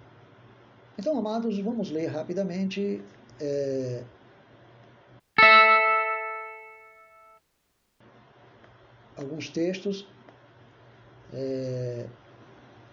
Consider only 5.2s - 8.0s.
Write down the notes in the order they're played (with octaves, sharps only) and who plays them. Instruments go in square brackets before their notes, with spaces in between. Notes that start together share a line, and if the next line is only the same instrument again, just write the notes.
[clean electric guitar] A4 E5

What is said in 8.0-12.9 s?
alguns textos. É,